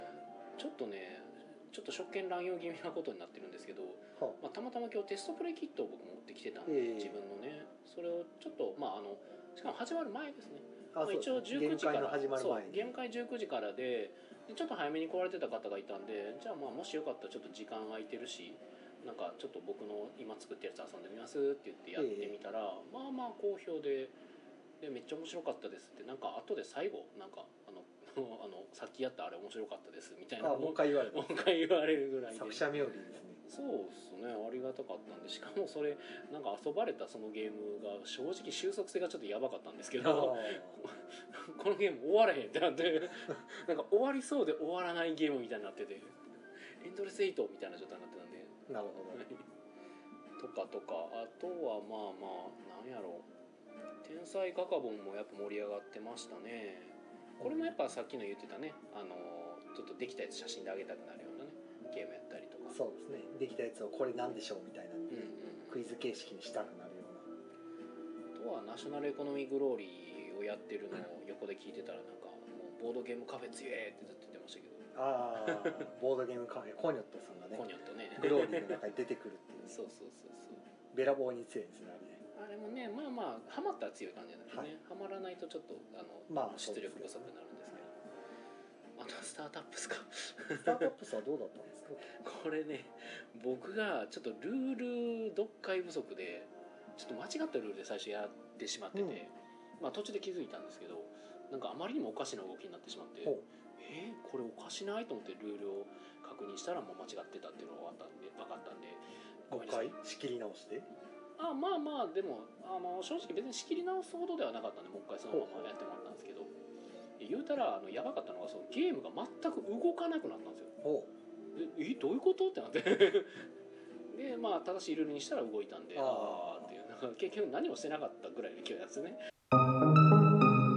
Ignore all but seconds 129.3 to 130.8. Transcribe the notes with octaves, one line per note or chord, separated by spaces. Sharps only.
C3 D#6
D#3
E6
G#3
C3 D#6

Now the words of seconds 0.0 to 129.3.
ちょっとねちょっと職権乱用気味なことになってるんですけど、はまあ、たまたま今日テストプレイキットを僕持ってきてたんで、ええ。自分のね。それをちょっとまああのしかも始まる前ですね。あまあ、一応19そうですね。ゲーム時から始まる前に。ゲーム会19時からで でちょっと早めに来られてた方がいたんでじゃあまあもしよかったらちょっと時間空いてるしなんかちょっと僕の今作ってるやつ遊んでみますって言ってやってみたら、まあまあ好評ででめっちゃ面白かったですってなんか後で最後なんかあのあのさっきやったあれ面白かったですみたいなあもう一回言われもたう一回言われるぐらいで。作者冥利ですね。そうですねありがたかったんでしかもそれなんか遊ばれたそのゲームが正直収束性がちょっとやばかったんですけあどこのゲーム終われへんってなってなんか終わりそうで終わらないゲームみたいになっててエンドレスエイトみたいな状態になってたんで。ーなるほど。とかとかあとはまあまあなんやろう天才ガカボンもやっぱ盛り上がってましたね。これもやっぱさっきの言ってたね。あのちょっとできたやつ写真であげたくなるようなねゲームやったりとか。そうですね。できたやつをこれなんでしょうみたいなうんうんクイズ形式にしたくなるようあとはナショナルエコノミーグローリーをやってるのを横で聞いてたらなんかもうボードゲームカフェ強えってずっと言ってましたけど。なああボードゲームカフェコニョットさんがコねニョットね。グローリーの中に出てくるっていう そうそうそうそう。べらぼうに強いんですねあれねあれもねまあまあハマったら強い感じなんですね、はい。ハマらないとちょっとあの、まあ出力不足になるんですけど。あとはスタートアップですか？スタートアップスはどうだったんですか？これね僕がちょっとルール読解不足でちょっと間違ったルールで最初やってしまってて、うん。まあ途中で気づいたんですけどなんかあまりにもおかしな動きになってしまってほえー、これおかしないと思ってルールを確認したらもう間違ってたっていうのが分かったんで分かったんでごめんなさい。回仕切り直して？あまあまあでもあの正直別に仕切り直すほどではなかったんでもう一回そのままやってもらったんですけど。言うたらあのやばかったのがそのゲームが全く動かなくなったんですよ。ほええどういうこと？ってなって。でまあ正しいルールにしたら動いたんであー。あっていう。なんか結局何もしてなかったぐらいの勢いなんですね。